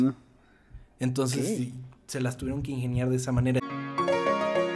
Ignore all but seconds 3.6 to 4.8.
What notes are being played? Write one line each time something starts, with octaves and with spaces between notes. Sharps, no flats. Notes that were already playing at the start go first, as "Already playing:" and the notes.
Already playing: A#3 C#4 C#6
C#3
F3 C#6
C#5
A#4
G#3 C#5
D#5
F3 C#5